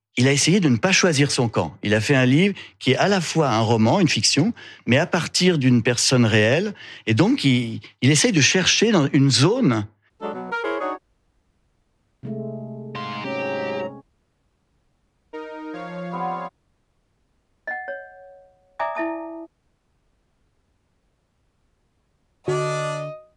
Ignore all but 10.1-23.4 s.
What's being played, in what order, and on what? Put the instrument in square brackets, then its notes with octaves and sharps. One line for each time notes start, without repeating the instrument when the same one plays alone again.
[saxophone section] F#3 G#3 D4 D#4 F#4 A4
B2 F#3
A#4
E4 G#4 A#4 C5 C#5
D4 D#4 F#4 G#4 C#5
[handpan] C3 G#3 A3
[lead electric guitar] G#2 C6 [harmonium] F5
[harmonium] G#2 F#3 A#5 [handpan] G#3 C4 C#4 [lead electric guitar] G4
[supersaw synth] D#4 A#4
F3 C#5 F5
[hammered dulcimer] G3 B3 C4
[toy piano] D#5 F#5
C#5
D5 E5 G#5 A#5 D6 D#6
E4 E5 A5 D#6
[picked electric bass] D3 [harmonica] D4 D5 [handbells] F#4 [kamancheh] D#5